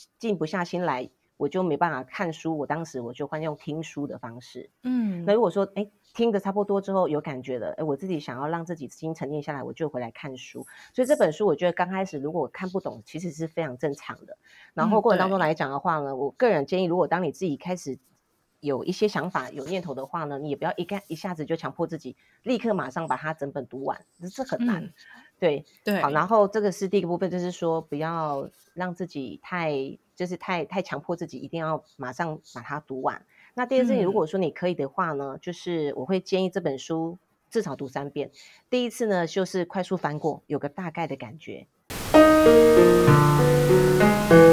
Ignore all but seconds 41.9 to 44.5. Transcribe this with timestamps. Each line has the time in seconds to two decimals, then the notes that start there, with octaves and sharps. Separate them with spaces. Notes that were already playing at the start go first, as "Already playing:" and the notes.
42.14 D#4
42.46 A#3
42.77 F3
43.07 D3
43.39 B3
43.69 F#3
44.00 G#3
44.31 E3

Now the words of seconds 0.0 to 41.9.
静不下心来，我就没办法看书。我当时我就换用听书的方式。嗯，那如果说哎听的差不多之后有感觉了，哎我自己想要让自己心沉淀下来，我就回来看书。所以这本书我觉得刚开始如果我看不懂，其实是非常正常的。然后过程当中来讲的话呢，我个人建议，如果当你自己开始。有一些想法、有念头的话呢，你也不要一干一下子就强迫自己立刻马上把它整本读完，这很难。对对，好，然后这个是第一个部分，就是说不要让自己太就是太太强迫自己一定要马上把它读完。那第二次，嗯如果说你可以的话呢，就是我会建议这本书至少读三遍。第一次呢，就是快速翻过，有个大概的感觉。